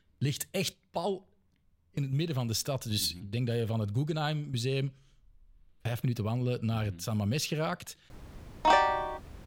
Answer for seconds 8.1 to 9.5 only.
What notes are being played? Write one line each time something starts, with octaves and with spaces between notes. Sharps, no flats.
D#4 F#4 G4 D5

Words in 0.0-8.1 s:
ligt echt pal in het midden van de stad. Dus ik denk dat je van het Guggenheim Museum vijf minuten wandelen naar het Samames geraakt.